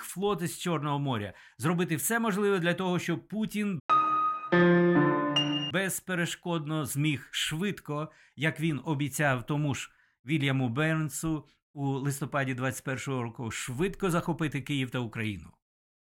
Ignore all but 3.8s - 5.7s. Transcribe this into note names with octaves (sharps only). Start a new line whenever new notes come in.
D#6
F3
D3
F7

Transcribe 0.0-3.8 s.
флоти з Чорного моря, зробити все можливе для того, щоб Путін